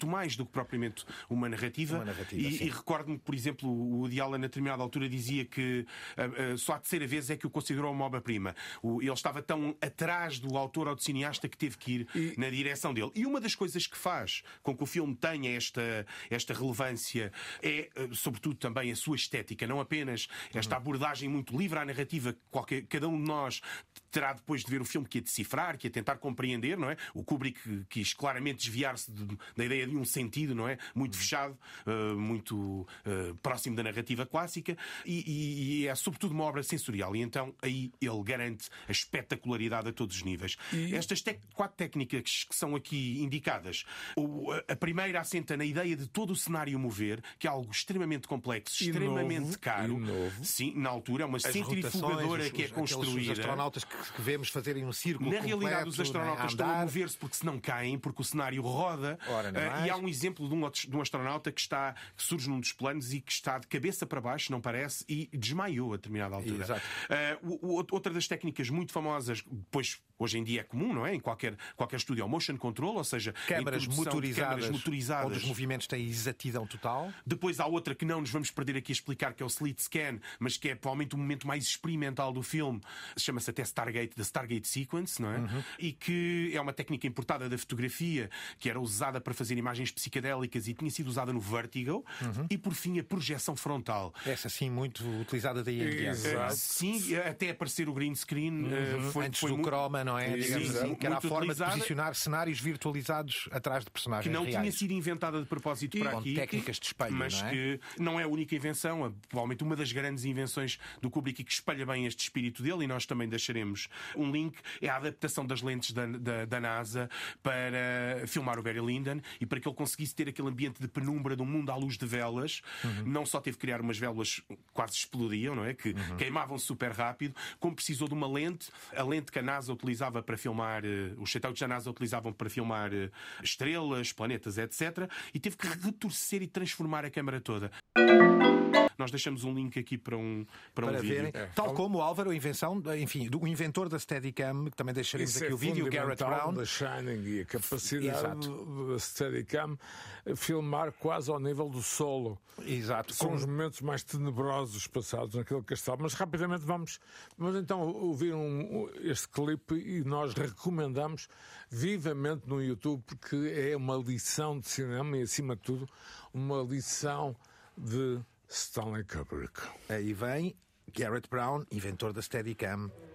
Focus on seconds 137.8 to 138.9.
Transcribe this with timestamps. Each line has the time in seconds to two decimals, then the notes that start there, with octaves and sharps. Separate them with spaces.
137.96 A#3 F4 B4 D5
138.08 A3 F4 C5 D#5
138.20 F3 C4
138.40 B3 D4 D#4 G4 B4
138.73 D4 C#5 D#5 E5 A5 C#6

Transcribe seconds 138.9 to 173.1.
Nós deixamos um link aqui para um, para um para vídeo. verem. Tal como o Álvaro, a invenção, enfim, do inventor da Steadicam, que também deixaremos Isso aqui é o vídeo, o Garrett Brown. da Shining e a capacidade Exato. da Steadicam filmar quase ao nível do solo. Exato. São Com- os momentos mais tenebrosos passados naquele castelo. Mas rapidamente vamos, vamos então ouvir um- este clipe e nós recomendamos vivamente no YouTube porque é uma lição de cinema e, acima de tudo, uma lição de Stanley Kubrick. Aí vem Garrett Brown, inventor da Steadicam